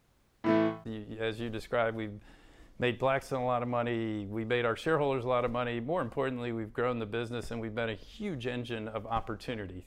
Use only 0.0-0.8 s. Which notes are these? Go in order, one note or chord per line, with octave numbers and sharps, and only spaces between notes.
A2 E3 A3